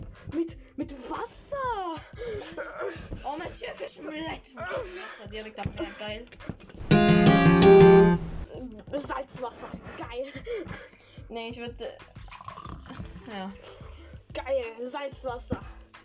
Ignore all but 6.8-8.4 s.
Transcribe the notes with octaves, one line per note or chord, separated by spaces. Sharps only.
G#3 F4
F3
C#4 G4
F3
G#3 G4
F3